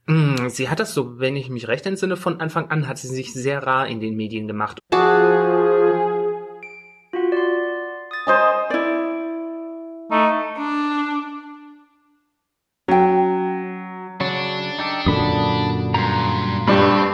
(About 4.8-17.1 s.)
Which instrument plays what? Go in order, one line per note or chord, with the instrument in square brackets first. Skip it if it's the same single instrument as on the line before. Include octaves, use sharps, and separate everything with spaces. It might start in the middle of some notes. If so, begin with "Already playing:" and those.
[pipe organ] F3 [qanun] F#4 D5 A5 [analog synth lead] G#4
[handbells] D7
F4 F#4 F#5
D5 F#5 C6
D#6 A6
[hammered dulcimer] C5 D#5 G#5
[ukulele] E4 D5
[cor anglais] A3 [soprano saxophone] D#4
[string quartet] D4
[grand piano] F#3 [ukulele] C#4 G5
[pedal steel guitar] C#3 F#3 [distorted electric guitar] D4
[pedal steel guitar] D#4 G4 A4
[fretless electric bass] F#2 A#2 D3 [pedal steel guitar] A5 B5 D#6
[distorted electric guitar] G2 [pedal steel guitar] A#5 C6
[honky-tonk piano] G2 D4 G4 [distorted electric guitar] C4 [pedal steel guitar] A4 B4 B5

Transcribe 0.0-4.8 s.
Mm, Sie hat das so, wenn ich mich recht entsinne, von Anfang an hat sie sich sehr rar in den Medien gemacht.